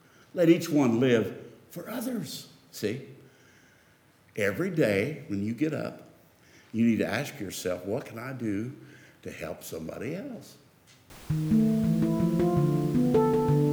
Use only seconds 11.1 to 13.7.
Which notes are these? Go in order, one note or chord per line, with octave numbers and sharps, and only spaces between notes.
D#3
A3
E3
E4
F3
F4
D3
B3
A4
A4
D3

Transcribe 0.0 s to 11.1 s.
let each one live for others. See? Every day when you get up, you need to ask yourself, what can I do to help somebody else?